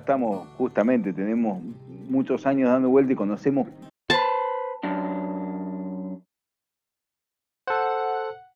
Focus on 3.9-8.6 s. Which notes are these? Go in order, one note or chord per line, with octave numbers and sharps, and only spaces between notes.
B4 C5 A5
F#2 D4
A4 C5 F#5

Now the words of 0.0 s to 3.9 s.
estamos, justamente, tenemos muchos años dando vuelta y conocemos